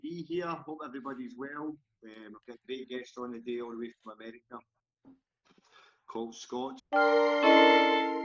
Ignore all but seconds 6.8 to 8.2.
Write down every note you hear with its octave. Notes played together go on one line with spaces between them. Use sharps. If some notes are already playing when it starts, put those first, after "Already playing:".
D4 A#4 G5 C6 F6 C7
C#4 E4 A4 D#5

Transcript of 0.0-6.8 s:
be here. Hope everybody's well. Um, I've got a great guest on the day all the way from America. Called Scott.